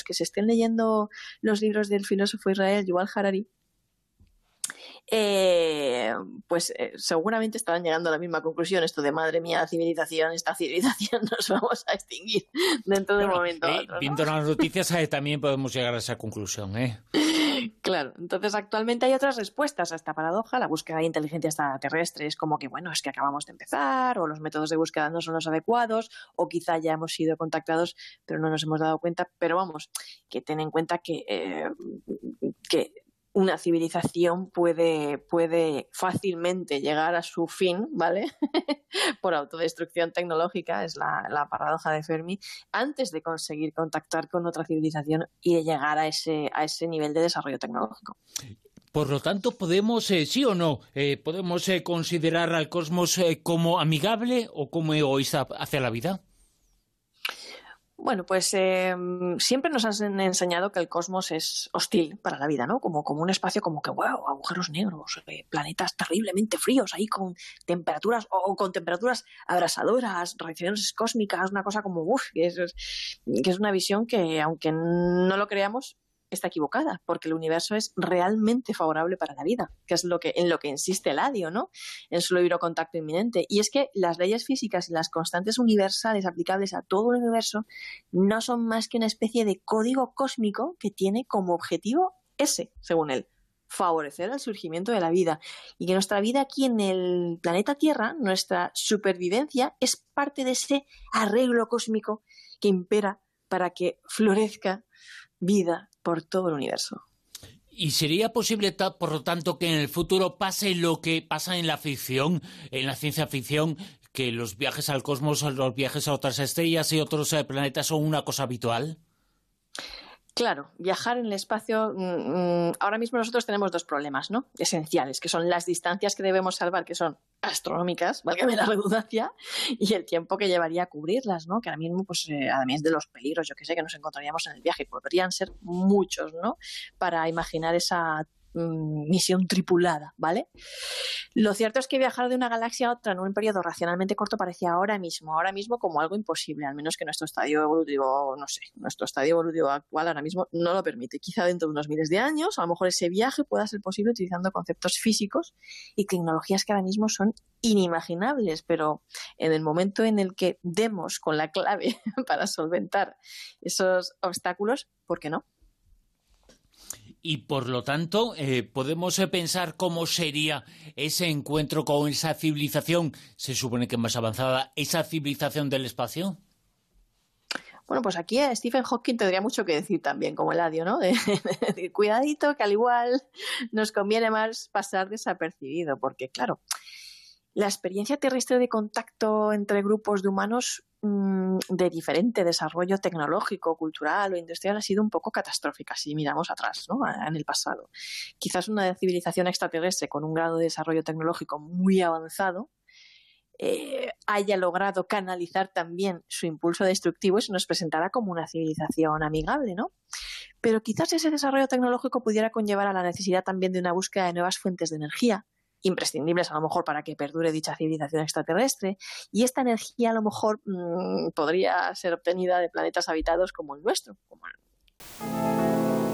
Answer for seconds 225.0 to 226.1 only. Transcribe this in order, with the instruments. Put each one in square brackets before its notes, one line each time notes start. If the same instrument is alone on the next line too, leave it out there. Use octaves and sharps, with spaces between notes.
[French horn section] C3 E3 A3 [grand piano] G#4
[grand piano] A4
G#4
F#4
E4
D#4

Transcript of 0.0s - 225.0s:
que se estén leyendo los libros del filósofo Israel Yuval Harari eh, pues eh, seguramente estarán llegando a la misma conclusión, esto de madre mía, la civilización, esta civilización nos vamos a extinguir dentro de un momento. Eh, viendo las noticias también podemos llegar a esa conclusión. ¿eh? Claro, entonces actualmente hay otras respuestas a esta paradoja. La búsqueda de inteligencia extraterrestre es como que, bueno, es que acabamos de empezar, o los métodos de búsqueda no son los adecuados, o quizá ya hemos sido contactados, pero no nos hemos dado cuenta. Pero vamos, que ten en cuenta que, eh, que una civilización puede, puede fácilmente llegar a su fin, ¿vale? Por autodestrucción tecnológica, es la, la, paradoja de Fermi, antes de conseguir contactar con otra civilización y de llegar a ese, a ese nivel de desarrollo tecnológico. Por lo tanto, podemos, eh, sí o no, eh, podemos eh, considerar al cosmos como amigable o como egoísta hacia la vida. Bueno, pues eh, siempre nos han enseñado que el cosmos es hostil para la vida, ¿no? Como, como un espacio como que, wow, agujeros negros, eh, planetas terriblemente fríos ahí con temperaturas o con temperaturas abrasadoras, radiaciones cósmicas, una cosa como, uff, que es, que es una visión que, aunque no lo creamos, está equivocada, porque el universo es realmente favorable para la vida, que es lo que, en lo que insiste el adio, ¿no? En su libro Contacto Inminente. Y es que las leyes físicas y las constantes universales aplicables a todo el universo no son más que una especie de código cósmico que tiene como objetivo ese, según él, favorecer el surgimiento de la vida. Y que nuestra vida aquí en el planeta Tierra, nuestra supervivencia, es parte de ese arreglo cósmico que impera para que florezca vida por todo el universo. ¿Y sería posible, por lo tanto, que en el futuro pase lo que pasa en la ficción, en la ciencia ficción, que los viajes al cosmos, los viajes a otras estrellas y otros eh, planetas son una cosa habitual? Claro, viajar en el espacio. Mm, mm, ahora mismo nosotros tenemos dos problemas, ¿no? Esenciales, que son las distancias que debemos salvar, que son astronómicas, válgame la redundancia, y el tiempo que llevaría a cubrirlas, ¿no? Que ahora mismo, pues, eh, además de los peligros, yo que sé, que nos encontraríamos en el viaje, podrían ser muchos, ¿no? Para imaginar esa Mm, misión tripulada, ¿vale? Lo cierto es que viajar de una galaxia a otra en un periodo racionalmente corto parecía ahora mismo, ahora mismo como algo imposible, al menos que nuestro estadio evolutivo, no sé, nuestro estadio evolutivo actual ahora mismo no lo permite. Quizá dentro de unos miles de años, a lo mejor ese viaje pueda ser posible utilizando conceptos físicos y tecnologías que ahora mismo son inimaginables, pero en el momento en el que demos con la clave para solventar esos obstáculos, ¿por qué no? Y por lo tanto eh, podemos eh, pensar cómo sería ese encuentro con esa civilización, se supone que más avanzada, esa civilización del espacio. Bueno, pues aquí Stephen Hawking tendría mucho que decir también, como el adio, ¿no? De, cuidadito, que al igual nos conviene más pasar desapercibido, porque claro, la experiencia terrestre de contacto entre grupos de humanos de diferente desarrollo tecnológico, cultural o industrial ha sido un poco catastrófica si miramos atrás, ¿no? en el pasado. Quizás una civilización extraterrestre con un grado de desarrollo tecnológico muy avanzado eh, haya logrado canalizar también su impulso destructivo y se nos presentara como una civilización amigable, ¿no? Pero quizás ese desarrollo tecnológico pudiera conllevar a la necesidad también de una búsqueda de nuevas fuentes de energía, imprescindibles a lo mejor para que perdure dicha civilización extraterrestre, y esta energía a lo mejor mm, podría ser obtenida de planetas habitados como el nuestro, como en